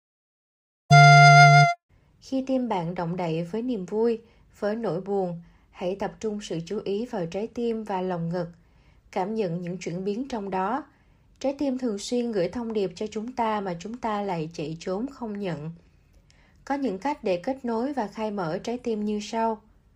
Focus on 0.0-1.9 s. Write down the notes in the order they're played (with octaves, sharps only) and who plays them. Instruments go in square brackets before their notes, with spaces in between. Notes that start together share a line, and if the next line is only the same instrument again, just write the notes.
[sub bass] D3 [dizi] F5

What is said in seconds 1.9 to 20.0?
Khi tim bạn động đậy với niềm vui, với nỗi buồn, hãy tập trung sự chú ý vào trái tim và lồng ngực. Cảm nhận những chuyển biến trong đó. Trái tim thường xuyên gửi thông điệp cho chúng ta mà chúng ta lại chạy trốn không nhận. Có những cách để kết nối và khai mở trái tim như sau.